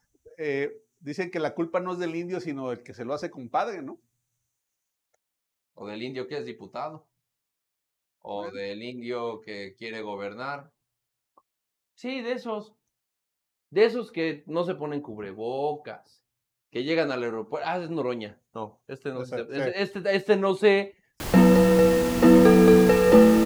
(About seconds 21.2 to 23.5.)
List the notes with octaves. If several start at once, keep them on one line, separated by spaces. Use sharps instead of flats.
F#3 B3 E4 B4
B4
B4
F#3 B3 E4 B4
A4
A4
B4
A3 E4 B4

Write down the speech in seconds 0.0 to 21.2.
eh, dicen que la culpa no es del indio, sino del que se lo hace compadre, ¿no? O del indio que es diputado. O Bueno. del indio que quiere gobernar. Sí, de esos. De esos que no se ponen cubrebocas. Que llegan al aeropuerto. Ah, es Noroña. No, este no sí. Este, este no sé,